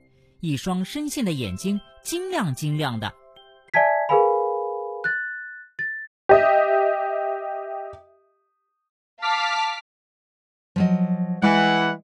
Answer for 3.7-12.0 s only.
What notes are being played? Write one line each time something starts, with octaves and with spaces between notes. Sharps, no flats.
D5 E5 G#5 A5 G#6 B6
G#4 A#4 B4 F5 G#5 B5
F#6 A6
A6
G4 D#5 E5
F5 A5 D6 F6 B6
F3 F#3 D#5
E3 G#3 F#5